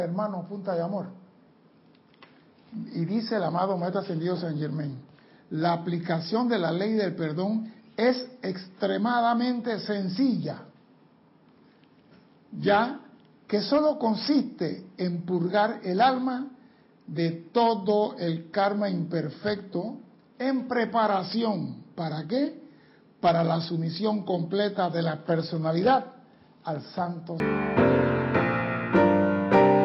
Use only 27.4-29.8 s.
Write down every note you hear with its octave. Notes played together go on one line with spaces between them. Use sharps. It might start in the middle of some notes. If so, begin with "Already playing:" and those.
Already playing: D2 D3 G3
F1 F2 C3 A#3 D4
A#1 A#2 F3
G2 F3 D4 A#4
C3 G3 D4 G4 A#4